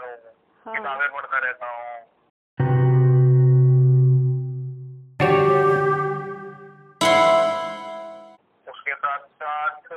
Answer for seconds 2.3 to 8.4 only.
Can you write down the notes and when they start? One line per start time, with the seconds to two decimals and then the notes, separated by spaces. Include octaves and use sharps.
2.60 C3 F#4 B4 G5 A#5
5.20 D3 E3 G3 D4 F#4 G4 C#5
7.01 E4 F#5 C6